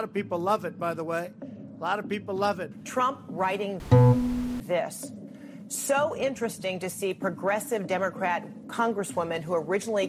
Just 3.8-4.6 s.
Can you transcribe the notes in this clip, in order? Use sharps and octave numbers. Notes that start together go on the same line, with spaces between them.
B2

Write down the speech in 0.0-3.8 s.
of people love it, by the way. A lot of people love it. Trump writing